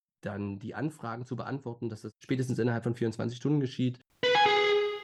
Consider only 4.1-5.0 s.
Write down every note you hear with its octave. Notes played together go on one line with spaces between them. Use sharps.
B4
G#5
G#4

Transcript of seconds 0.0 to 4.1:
dann die Anfragen zu beantworten, dass das spätestens innerhalb von 24 Stunden geschieht.